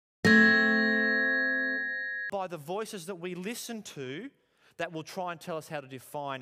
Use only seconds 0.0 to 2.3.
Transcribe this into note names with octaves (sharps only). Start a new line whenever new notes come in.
A3 C4 G#6 A#6